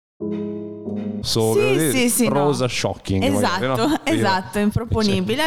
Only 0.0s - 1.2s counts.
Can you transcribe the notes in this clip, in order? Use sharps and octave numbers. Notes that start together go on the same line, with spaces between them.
G#2 F3 G#3 E4
G#2 G3 A#3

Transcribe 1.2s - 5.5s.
Solo Sì, sì, sì, no. rosa shocking. esatto, magari, no? Esatto, improponibile.